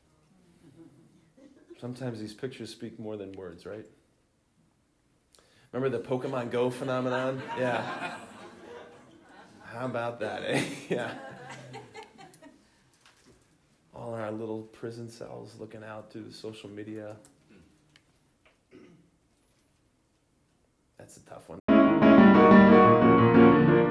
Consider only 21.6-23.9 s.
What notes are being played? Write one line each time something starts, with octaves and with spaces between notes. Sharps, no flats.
G#3 C#4 E4
D#3
G#3 C#4 E4
G3
A#3 D#4 F#4
G3
A#3 D#4 F#4
A#2
F3 A#3 C#4 F#4
A#2
F3 A#3 C#4 F#4
D3
F3 A#3 D4